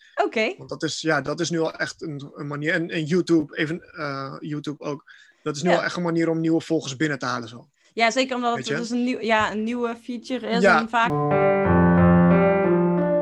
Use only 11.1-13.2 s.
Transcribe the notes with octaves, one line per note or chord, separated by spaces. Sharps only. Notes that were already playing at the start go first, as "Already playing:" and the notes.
Already playing: D3
G3
F2
F2
G3
F3
D4